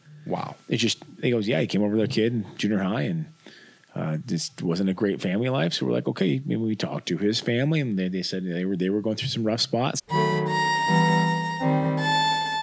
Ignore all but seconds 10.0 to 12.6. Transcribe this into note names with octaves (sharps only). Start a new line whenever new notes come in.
D#3 F#3 A3 B5
A#5
E3 G3 B3
D#3 G3 C4
A5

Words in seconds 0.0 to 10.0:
Wow. It just he goes, yeah, he came over with their kid in junior high, and uh, just wasn't a great family life. So we're like, okay, maybe we talked to his family, and they, they said they were they were going through some rough spots.